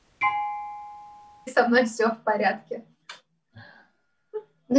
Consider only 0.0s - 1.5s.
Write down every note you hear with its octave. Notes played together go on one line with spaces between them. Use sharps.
G#5 C6 C7 D7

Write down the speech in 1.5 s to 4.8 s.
со мной все в порядке. Ну